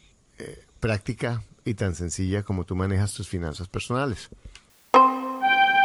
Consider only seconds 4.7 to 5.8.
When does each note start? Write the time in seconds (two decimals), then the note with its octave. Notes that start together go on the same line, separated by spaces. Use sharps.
4.94 C4 C5
5.45 G5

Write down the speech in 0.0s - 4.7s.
eh, práctica y tan sencilla como tú manejas tus finanzas personales.